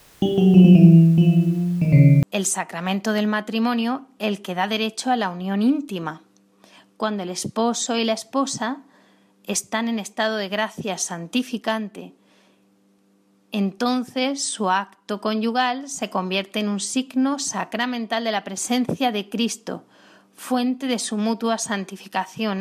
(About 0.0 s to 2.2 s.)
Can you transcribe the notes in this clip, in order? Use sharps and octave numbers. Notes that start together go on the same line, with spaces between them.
G3
F#3
F3
F3
E3
F3
D#3
C#3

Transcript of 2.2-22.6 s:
el sacramento del matrimonio el que da derecho a la unión íntima, cuando el esposo y la esposa están en estado de gracia santificante, entonces su acto conyugal se convierte en un signo sacramental de la presencia de Cristo, fuente de su mutua santificación,